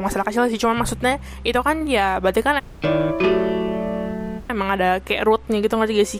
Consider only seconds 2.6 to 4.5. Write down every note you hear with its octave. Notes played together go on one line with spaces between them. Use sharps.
D#3 E4 C#5 D5
F#3 A3 F#4 G4